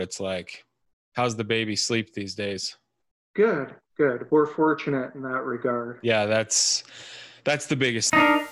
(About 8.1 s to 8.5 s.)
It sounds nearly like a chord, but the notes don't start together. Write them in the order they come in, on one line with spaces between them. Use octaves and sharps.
D#4 D4 A#4